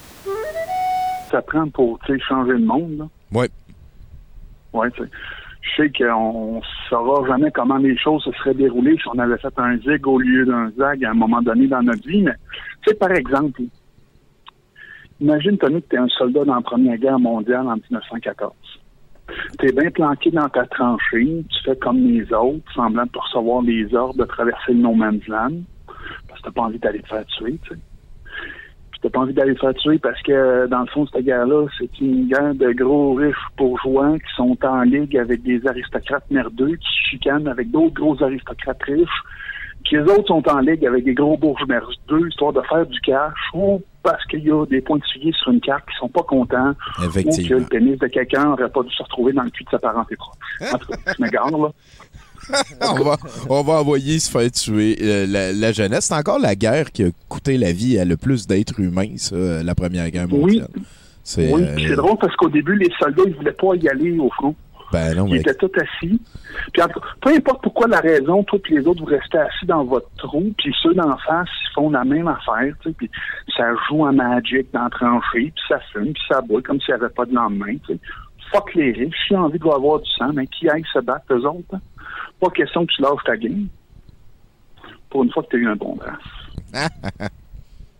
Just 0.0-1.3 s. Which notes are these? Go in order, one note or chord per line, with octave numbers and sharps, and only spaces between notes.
G4
A4
D#5
E5
F#5